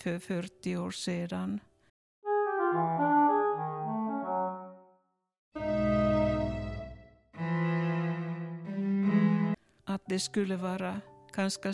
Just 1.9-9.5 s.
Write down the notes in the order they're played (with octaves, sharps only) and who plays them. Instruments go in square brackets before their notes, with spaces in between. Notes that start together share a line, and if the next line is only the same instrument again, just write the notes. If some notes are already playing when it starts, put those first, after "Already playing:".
[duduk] G#4
G4
F4
E3
D4
G#4
D#3
A3
C#4
F#3
[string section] B1 G#2 E5 [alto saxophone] D#4
[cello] E3 F3
G3
E3 G#3